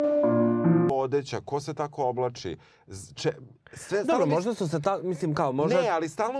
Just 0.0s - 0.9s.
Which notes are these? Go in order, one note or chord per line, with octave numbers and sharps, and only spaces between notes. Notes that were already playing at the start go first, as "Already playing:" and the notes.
Already playing: D4
A#2
F3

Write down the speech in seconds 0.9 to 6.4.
odeća, ko se tako oblači? Če, sve, Dobro, stalno mis- možda su se ta, mislim kao, možda... Ne, ali stalno